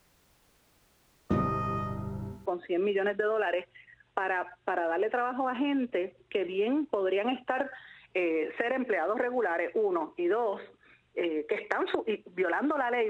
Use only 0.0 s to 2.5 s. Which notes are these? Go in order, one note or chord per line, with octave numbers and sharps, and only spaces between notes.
D1 C2 G2 B2 G3 D4 D#5